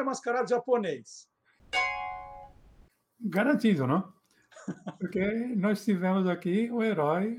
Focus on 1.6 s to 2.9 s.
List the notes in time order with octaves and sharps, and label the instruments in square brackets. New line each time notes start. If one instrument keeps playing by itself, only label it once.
[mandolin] C#5 F#5 G#5 C6